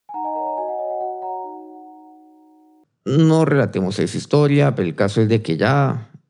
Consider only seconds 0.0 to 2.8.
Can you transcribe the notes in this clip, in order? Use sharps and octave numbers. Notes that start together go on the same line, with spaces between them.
G#5
D#4 F#5 A#5
D#5 G#5
A#4 C#5 F#5 A#5
F#5 A#5
F#4 D#5 G#5
F#5
C#5 D#5
F#5
F#4 F#5
C#5 F#5 A#5
D#4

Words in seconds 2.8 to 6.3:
no relatemos esa historia, pero el caso es de que ya